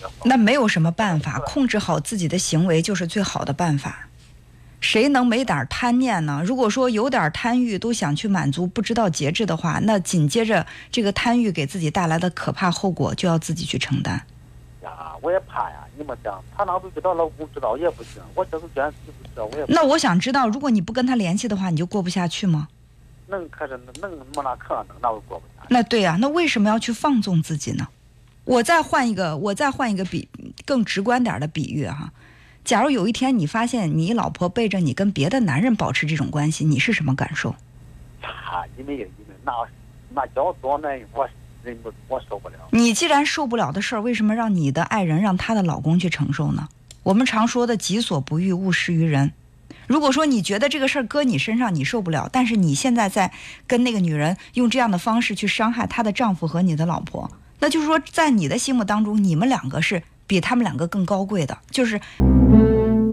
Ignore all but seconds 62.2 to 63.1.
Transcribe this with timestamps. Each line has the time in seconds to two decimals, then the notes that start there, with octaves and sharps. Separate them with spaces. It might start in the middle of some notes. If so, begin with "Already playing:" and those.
Already playing: C2 B2
62.50 A3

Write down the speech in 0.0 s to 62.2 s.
那没有什么办法，控制好自己的行为就是最好的办法。谁能没点儿贪念呢？如果说有点贪欲都想去满足，不知道节制的话，那紧接着这个贪欲给自己带来的可怕后果就要自己去承担。呀，我也怕呀，你们讲，她那都给她老公知道也不行，我这个这样媳妇知道我也那我想知道，如果你不跟他联系的话，你就过不下去吗？能可是能没那可能，那我过不下去。那对呀、那为什么要去放纵自己呢？我再换一个，我再换一个比更直观点的比喻哈、假如有一天你发现你老婆背着你跟别的男人保持这种关系，你是什么感受？呀， 因为因为那那叫多难，我你既然受不了的事儿，为什么让你的爱人让她的老公去承受呢？我们常说的“己所不欲，勿施于人”。如果说你觉得这个事儿搁你身上你受不了，但是你现在在跟那个女人用这样的方式去伤害她的丈夫和你的老婆，那就是说在你的心目当中，你们两个是比他们两个更高贵的，就是